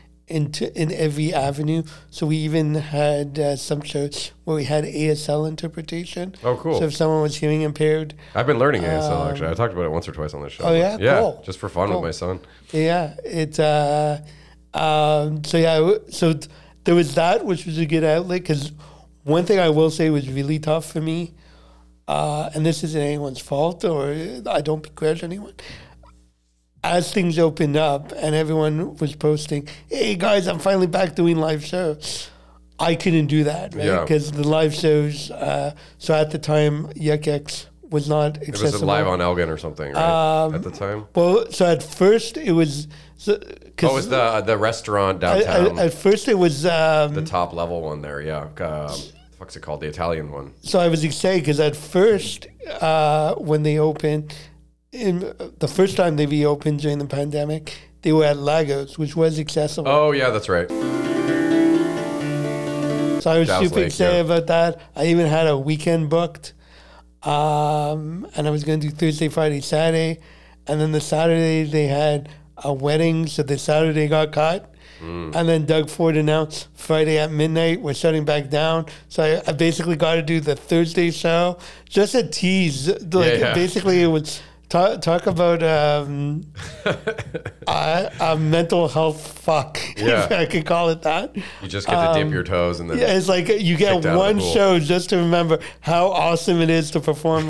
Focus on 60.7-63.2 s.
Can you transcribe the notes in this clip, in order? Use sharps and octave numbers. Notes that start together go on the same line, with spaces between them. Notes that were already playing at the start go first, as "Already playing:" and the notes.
Already playing: A3 C4 E4
C3 D4
F4
E3 A3 F4
G4
E3 D4
A3 E4
E3 F4
A3 D4
D3 D4
A3
D3 D4
D4
A3
E4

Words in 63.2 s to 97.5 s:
so I was Dow's super Lake, excited yeah. about that. I even had a weekend booked, um, and I was going to do Thursday, Friday, Saturday, and then the Saturday they had a wedding, so the Saturday got cut. And then Doug Ford announced Friday at midnight we're shutting back down. So I, I basically got to do the Thursday show, just a tease. Like yeah. basically, it was talk, talk about um, a, a mental health fuck, Yeah. if I could call it that. You just get to dip your toes and then Um, Yeah, it's like you get Kicked out of the one show just to remember how awesome it is to perform